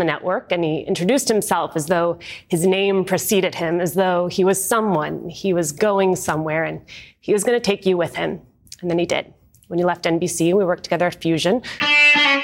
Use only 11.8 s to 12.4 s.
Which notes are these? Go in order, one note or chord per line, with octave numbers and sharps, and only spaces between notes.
D4
D4
C#4